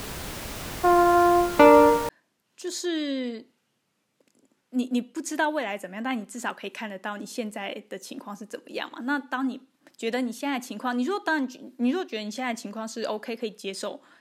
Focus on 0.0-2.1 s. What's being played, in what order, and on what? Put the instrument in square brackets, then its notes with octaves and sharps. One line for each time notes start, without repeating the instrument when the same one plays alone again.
[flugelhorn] F4
[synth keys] D4 [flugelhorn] A#4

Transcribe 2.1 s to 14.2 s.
就是你你不知道未来怎么样，但你至少可以看得到你现在的情况是怎么样嘛。那当你 觉得你现在情况，你说当然，你说觉得你现在情况是 OK 可以接受，